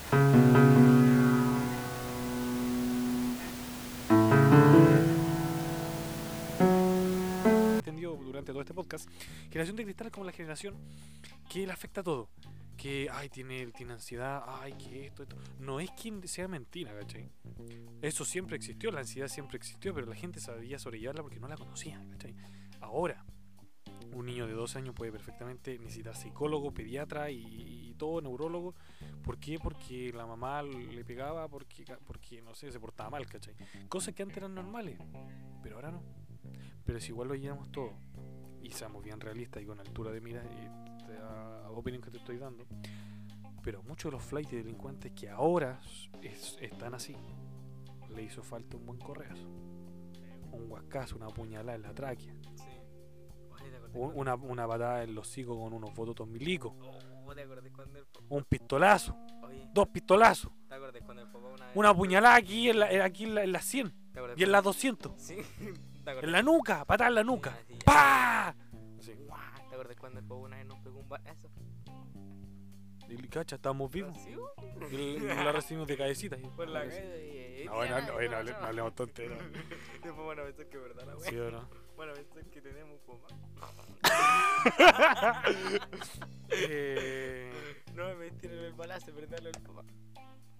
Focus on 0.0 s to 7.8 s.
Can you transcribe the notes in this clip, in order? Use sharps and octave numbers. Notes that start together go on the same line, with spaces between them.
C#3
B2
C#3
B2
A2
C#3
D3
E3
F#3
A3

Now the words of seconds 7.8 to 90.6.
entendido durante todo este podcast. Generación de cristal es como la generación que le afecta todo. Que, ay, tiene, tiene ansiedad, ay, que esto, esto. No es que sea mentira, ¿cachai? Eso siempre existió, la ansiedad siempre existió, pero la gente sabía sobrellevarla porque no la conocía, ¿cachai? Ahora, un niño de 12 años puede perfectamente necesitar psicólogo, pediatra y, todo, neurólogo. ¿Por qué? Porque la mamá le pegaba, porque, porque no sé, se portaba mal, ¿cachai? Cosas que antes eran normales, pero ahora no. Pero si igual lo llevamos todo, y seamos bien realistas y con altura de mira, y te da opinión que te estoy dando, pero muchos de los flights de delincuentes que ahora es- están así, le hizo falta un buen correazo, un huascazo, una puñalada en la tráquea. Sí. Oye, ¿te acordás Un- cuando- una, una patada en los hocico con unos bototos milicos, Oh, ¿te acordás cuando el papá- un pistolazo, Oye, dos pistolazos, ¿te acordás cuando el papá una vez... una puñalada aquí en la, aquí en la, en la 100 ¿Te acordás y en la 200, Sí, ¿te acordás? en la nuca, patada en la nuca, Sí, así, ¡pa! Así. Guau, ¿Te acordás cuando el papá una vez nos pegó un balazo? Y cacha, estamos vivos. Sí, Y, y la recibimos de cabecita. y- Por la calle y... No, no, no, no, hable- no hablemos tonteras. Después van a pensar que es verdad la wea. ¿Sí o no? Van a pensar que tenemos papá. Eh, No me metieron el balazo, pero dale al papá.